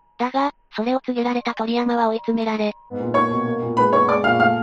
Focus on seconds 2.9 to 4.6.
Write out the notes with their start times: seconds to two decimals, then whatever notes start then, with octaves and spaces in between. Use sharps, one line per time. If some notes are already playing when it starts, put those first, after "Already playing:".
Already playing: G#2 B3
3.00 A#2
3.14 A#3 C#5 C#6
3.30 B2
3.46 A#3
3.62 A#2
3.77 G#3 B4 B5
3.93 B3 C#5 C#6
4.09 G#3 D5 D6
4.24 A#2 F5 F6
4.39 A3 F5 F6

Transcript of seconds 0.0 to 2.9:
だが、それを告げられた鳥山は追い詰められ、